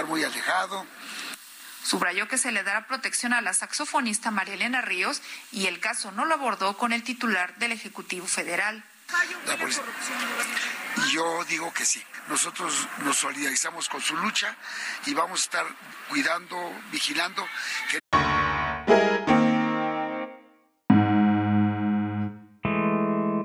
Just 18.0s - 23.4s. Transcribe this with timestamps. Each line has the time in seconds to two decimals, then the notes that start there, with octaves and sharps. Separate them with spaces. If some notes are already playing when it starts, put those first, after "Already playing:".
18.13 F#1 D2 C#6
18.87 G3 G#3 E4 G#4 A#4
19.27 D#3 A#3 C4
20.90 G#2
22.65 E3 G#3 A3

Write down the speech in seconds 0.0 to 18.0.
muy alejado. Subrayó que se le dará protección a la saxofonista María Elena Ríos y el caso no lo abordó con el titular del Ejecutivo Federal. La. Yo digo que sí. Nosotros nos solidarizamos con su lucha y vamos a estar cuidando, vigilando que